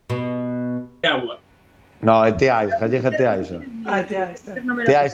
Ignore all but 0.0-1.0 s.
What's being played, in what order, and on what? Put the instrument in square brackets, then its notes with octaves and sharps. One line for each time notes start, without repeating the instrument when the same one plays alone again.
[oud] B2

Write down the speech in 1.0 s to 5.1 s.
agua. No, é Teais, gallega Teais. Eh. Ah, Teais. Teais,